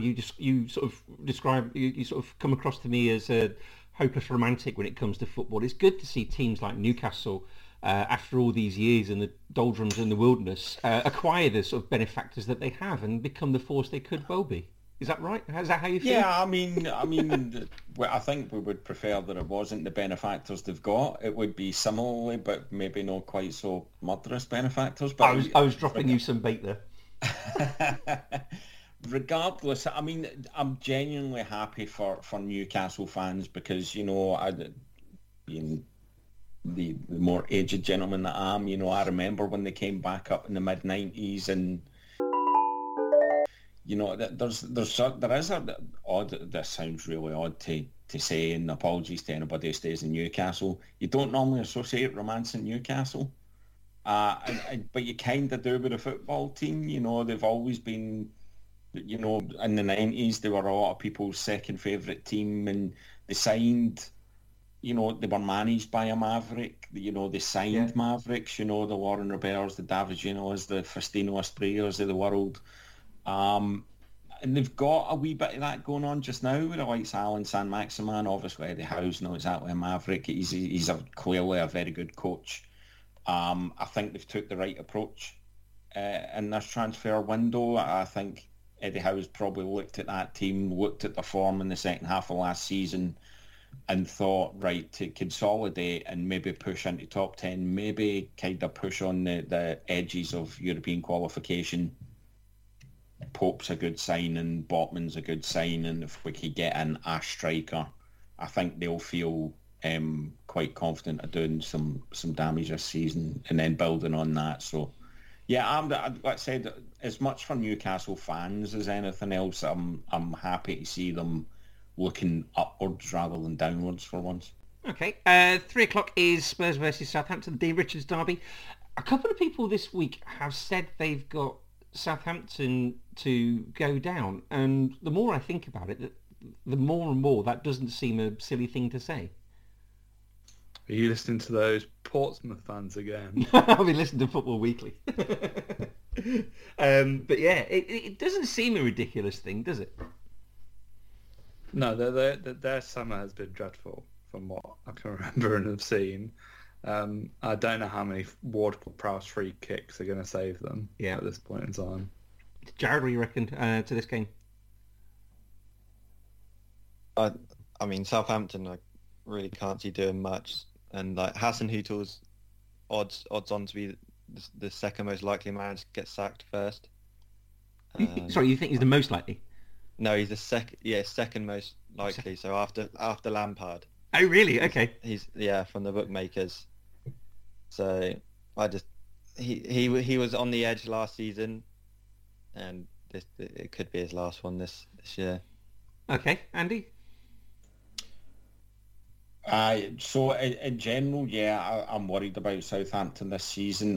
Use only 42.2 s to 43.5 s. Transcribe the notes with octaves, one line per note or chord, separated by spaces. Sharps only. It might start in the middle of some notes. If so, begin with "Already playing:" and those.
Already playing: D4 F#4 B4
B5
B5
A5
D4 A4 C5
D5
E5
F#5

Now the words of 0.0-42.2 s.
You just you sort of describe you, you sort of come across to me as a hopeless romantic when it comes to football. It's good to see teams like Newcastle, uh, after all these years in the doldrums and the wilderness, uh, acquire the sort of benefactors that they have and become the force they could well be. Is that right? Is that how you feel? Yeah, I mean, I mean, I think we would prefer that it wasn't the benefactors they've got. It would be similarly, but maybe not quite so murderous benefactors. But I was I was dropping you some bait there. regardless, I mean, I'm genuinely happy for, for Newcastle fans because, you know, I, being the, the more aged gentleman that I am, you know, I remember when they came back up in the mid-90s and,